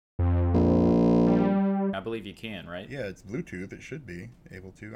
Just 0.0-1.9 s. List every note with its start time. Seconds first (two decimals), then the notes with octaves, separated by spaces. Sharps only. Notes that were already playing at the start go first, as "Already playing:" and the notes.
0.19 F2
0.54 A#1
1.27 G3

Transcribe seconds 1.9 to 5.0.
I believe you can, right? Yeah, it's Bluetooth. It should be able to.